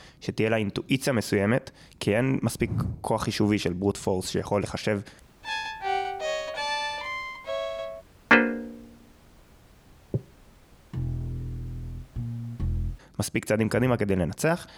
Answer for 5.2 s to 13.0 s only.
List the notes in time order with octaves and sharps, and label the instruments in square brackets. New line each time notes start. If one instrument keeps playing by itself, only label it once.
[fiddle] G#5 A5
G4 F#5
C#5 D#5
D5 A5
C6
C#5 E5
[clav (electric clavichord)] A#3 D4 F#4 G#4 B4 C5
[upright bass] E1
A#2
E1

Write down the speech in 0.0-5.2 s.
שתהיה לה אינטואיציה מסוימת, כי אין מספיק כוח חישובי של ברוט פורס שיכול לחשב